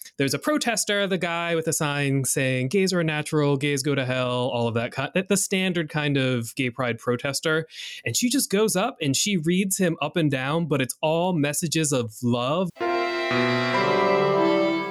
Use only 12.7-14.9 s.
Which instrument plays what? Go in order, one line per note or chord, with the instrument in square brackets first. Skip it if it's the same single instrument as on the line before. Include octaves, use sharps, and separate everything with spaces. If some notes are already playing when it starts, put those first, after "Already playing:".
[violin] C4 E5 [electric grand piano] F4 A#4 F5
[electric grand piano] B2
[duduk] D3 [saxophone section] F#3 G3 [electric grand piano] C5 B5
[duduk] E4 [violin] A4